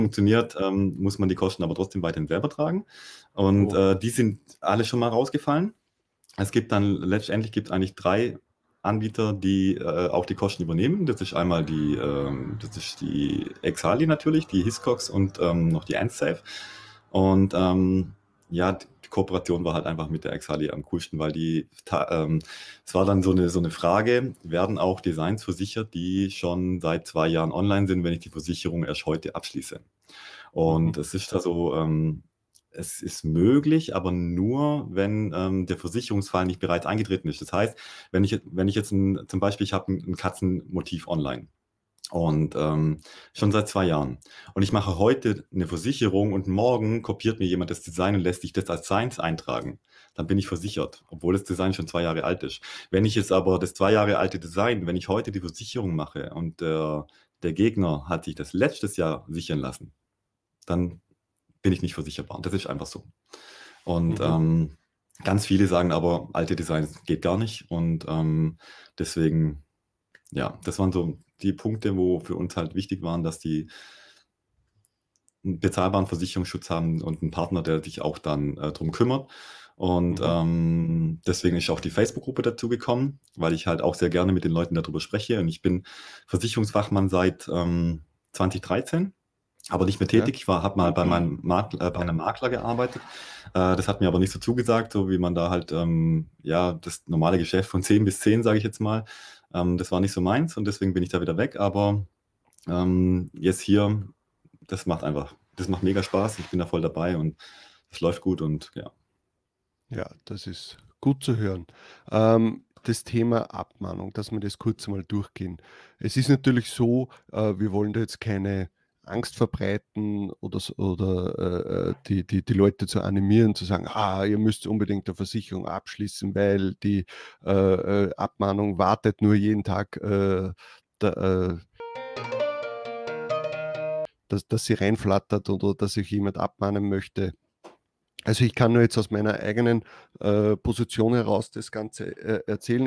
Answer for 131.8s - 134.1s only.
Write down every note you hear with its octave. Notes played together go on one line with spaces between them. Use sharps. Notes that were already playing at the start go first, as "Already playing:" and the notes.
Already playing: A#4
C4
A#2 G#4
A#4
C5
D4 D5
A#3
A#3
D#3
D#3 D#5
D#5
D#3
D#3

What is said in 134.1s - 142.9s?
dass, dass sie reinflattert oder dass sich jemand abmahnen möchte. Also ich kann nur jetzt aus meiner eigenen äh, Position heraus das Ganze äh, erzählen.